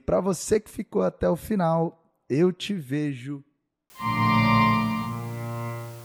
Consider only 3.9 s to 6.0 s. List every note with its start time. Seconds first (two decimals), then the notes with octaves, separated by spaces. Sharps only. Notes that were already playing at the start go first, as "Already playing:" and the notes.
4.01 A#1 A2 D3 A#5 C6 D6
5.06 A#2